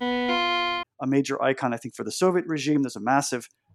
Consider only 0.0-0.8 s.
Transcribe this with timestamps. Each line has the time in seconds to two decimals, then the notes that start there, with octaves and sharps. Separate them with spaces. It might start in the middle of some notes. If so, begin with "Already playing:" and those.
Already playing: B3
0.29 F4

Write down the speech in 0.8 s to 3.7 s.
a major icon, I think, for the Soviet regime. There's a massive